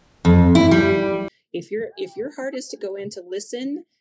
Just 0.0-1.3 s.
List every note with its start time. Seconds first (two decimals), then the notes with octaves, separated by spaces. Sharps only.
0.25 F2
0.55 E4
0.71 G3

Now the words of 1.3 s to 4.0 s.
If your if your heart is to go in to listen